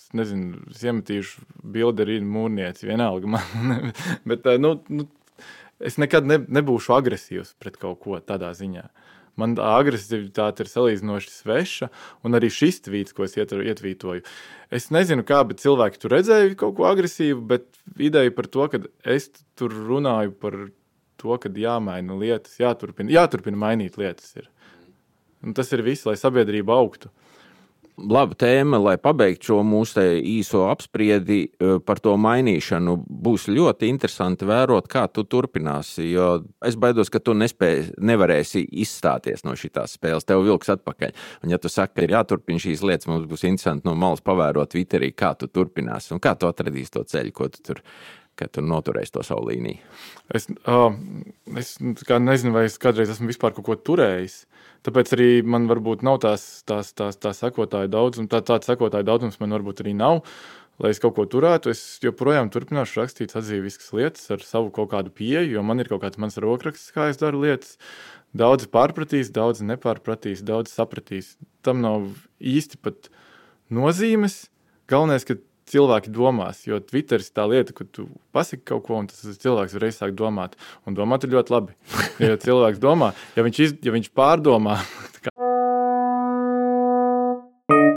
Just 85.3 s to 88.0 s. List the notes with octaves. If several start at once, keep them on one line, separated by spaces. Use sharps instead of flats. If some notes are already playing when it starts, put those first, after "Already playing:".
B3
D3 D#5